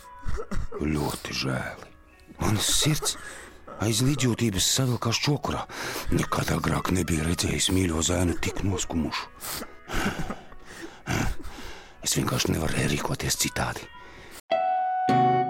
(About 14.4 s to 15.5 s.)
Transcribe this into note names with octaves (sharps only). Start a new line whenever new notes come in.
E5 F#5
D#2 C3 F#4